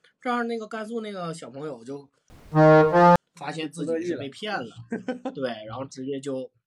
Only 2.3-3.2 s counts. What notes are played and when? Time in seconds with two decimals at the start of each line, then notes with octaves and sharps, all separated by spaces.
2.54 D#3
2.92 F3